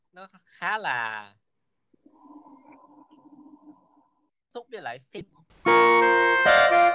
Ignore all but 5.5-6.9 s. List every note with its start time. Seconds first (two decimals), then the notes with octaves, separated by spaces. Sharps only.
5.66 F4 A#4 C#6
6.02 C5
6.46 D5 D#5 F5 F#5
6.71 F4 D6